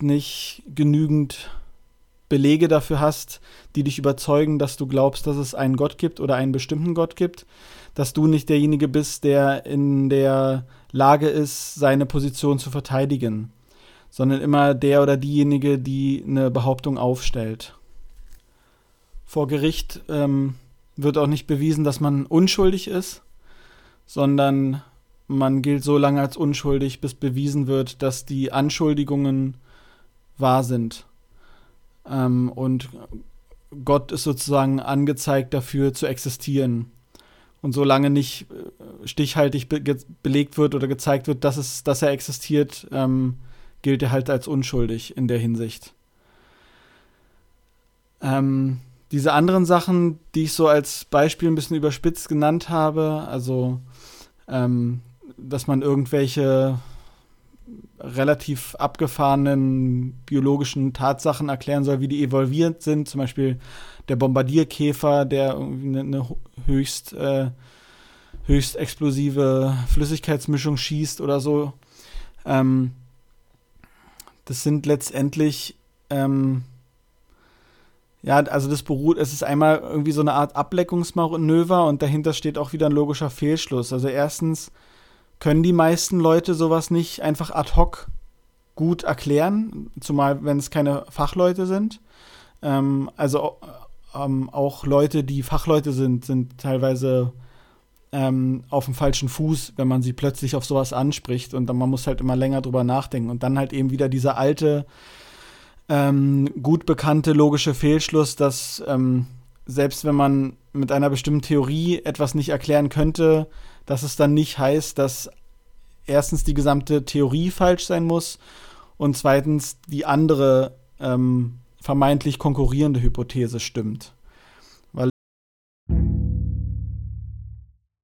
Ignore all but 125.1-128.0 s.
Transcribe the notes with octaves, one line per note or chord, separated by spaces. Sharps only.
G#1 C#2 E3